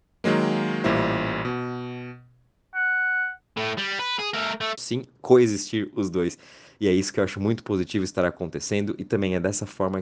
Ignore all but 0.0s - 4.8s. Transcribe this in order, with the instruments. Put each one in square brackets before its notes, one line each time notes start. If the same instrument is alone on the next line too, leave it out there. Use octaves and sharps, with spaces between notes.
[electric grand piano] D#3 F#3 G#3 A#3
A1 A#2 G3 E4 C5
B2
[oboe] F#5
[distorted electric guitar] A2
G3
B4
G#4
A3 A#4
A3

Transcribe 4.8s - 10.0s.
sim coexistir os dois. E é isso que eu acho muito positivo estar acontecendo e também é dessa forma